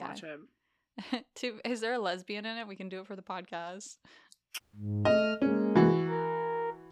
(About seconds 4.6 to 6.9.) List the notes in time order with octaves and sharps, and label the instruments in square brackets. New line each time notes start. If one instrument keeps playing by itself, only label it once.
[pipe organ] G#2
[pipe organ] A3 F6 [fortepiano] D#5
[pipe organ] G#3 A#3 [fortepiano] C#4
[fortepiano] E3 F#4
[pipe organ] A#4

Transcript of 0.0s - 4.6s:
to watch it. to, is there a lesbian in it? We can do it for the podcast.